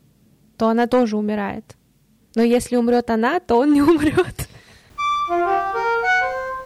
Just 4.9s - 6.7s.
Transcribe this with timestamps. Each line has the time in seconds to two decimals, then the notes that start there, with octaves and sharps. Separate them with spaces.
4.99 D6
5.30 F4
5.45 G4
5.74 A#4
6.03 F#5
6.21 C5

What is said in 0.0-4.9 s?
то она тоже умирает. Но если умрет она, то он не умрет.